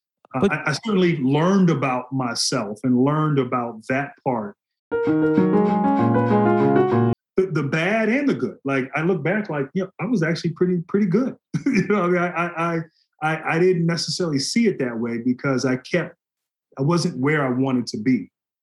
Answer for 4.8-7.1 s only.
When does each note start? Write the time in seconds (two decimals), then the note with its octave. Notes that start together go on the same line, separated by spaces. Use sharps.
4.92 A#4
5.07 D#3
5.22 A#4
5.37 F#3
5.53 G#3
5.69 G#3
5.84 C#4
5.99 A#2
6.14 B4
6.30 G#3
6.45 F4
6.60 C#3
6.76 F#4
6.92 A#2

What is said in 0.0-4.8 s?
uh, but I, I, certainly learned about myself and learned about that part,